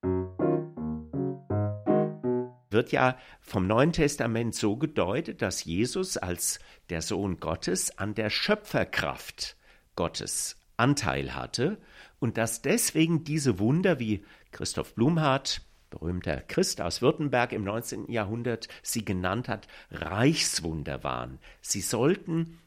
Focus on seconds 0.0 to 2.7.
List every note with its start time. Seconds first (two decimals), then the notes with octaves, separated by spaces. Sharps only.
0.03 F#2
0.39 D#3 F#3 C#4 F4
0.77 D#2
1.13 C#3 F#3
1.50 G#2
1.86 D#3 G#3 D#4 F#4
2.23 B2